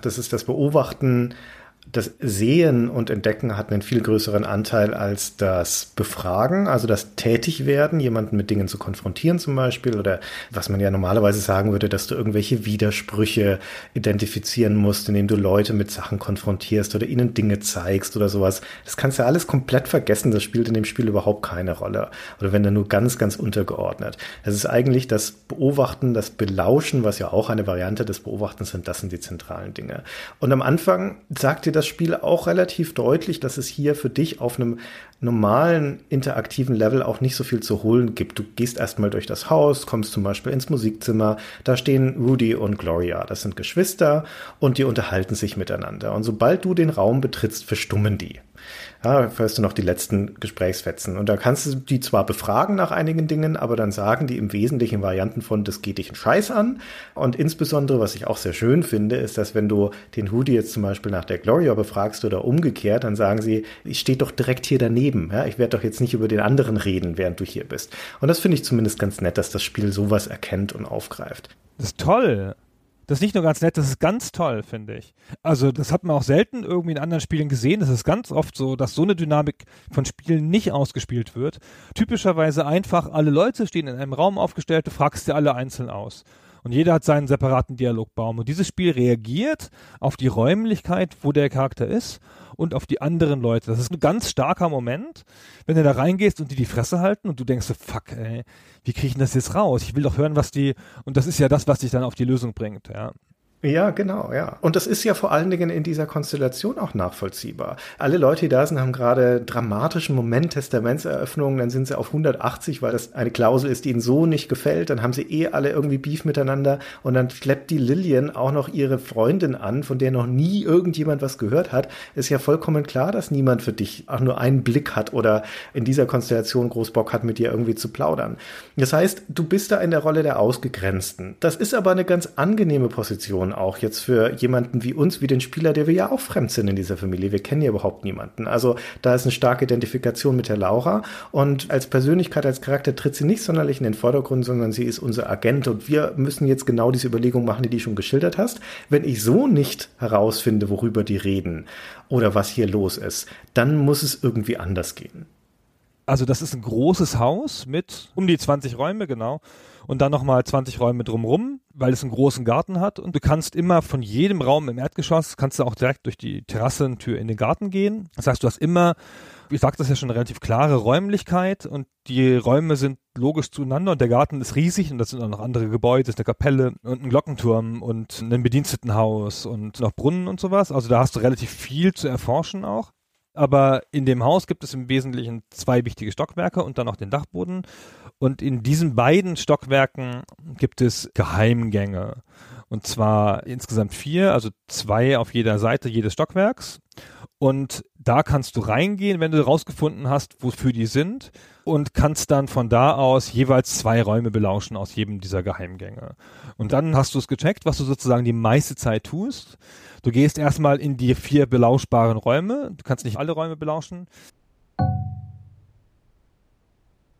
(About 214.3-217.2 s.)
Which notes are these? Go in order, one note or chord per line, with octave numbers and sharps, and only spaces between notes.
F#2 A2 C#3 G3 F#5